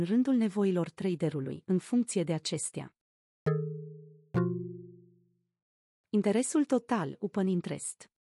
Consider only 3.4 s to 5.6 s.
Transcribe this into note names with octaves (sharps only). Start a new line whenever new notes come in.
D#3 G#4 A4
B2 F3 F4 F#4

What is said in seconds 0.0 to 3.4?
rândul nevoilor traderului, în funcție de acestea.